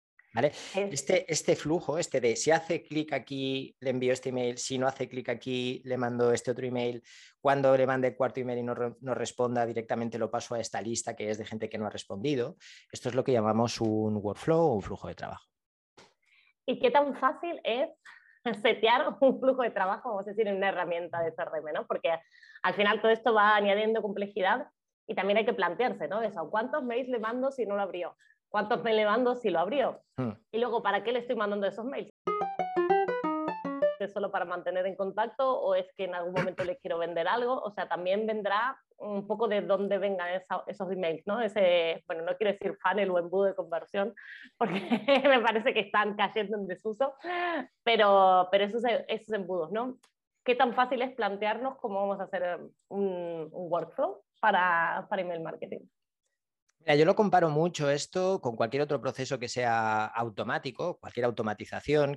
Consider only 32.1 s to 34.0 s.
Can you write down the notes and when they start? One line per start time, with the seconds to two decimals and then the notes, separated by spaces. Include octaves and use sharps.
32.27 G#4
32.41 G5
32.59 F#5
32.76 F4
32.89 G4
33.08 B4
33.24 D#4
33.48 A5
33.65 C#4
33.82 D5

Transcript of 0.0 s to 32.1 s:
Este, este flujo, este de si hace clic aquí, le envío este email, si no hace clic aquí, le mando este otro email, cuando le mande el cuarto email y no, no, responda, directamente lo paso a esta lista que es de gente que no ha respondido. Esto es lo que llamamos un workflow o un flujo de trabajo. ¿Y qué tan fácil es setear un flujo de trabajo, vamos a decir, en una herramienta de CRM, ¿no? Porque al final todo esto va añadiendo complejidad y también hay que plantearse, ¿no? Eso, ¿cuántos mails le mando si no lo abrió? ¿Cuántos mails le mando si lo abrió? Hmm. Y luego, ¿para qué le estoy mandando esos mails?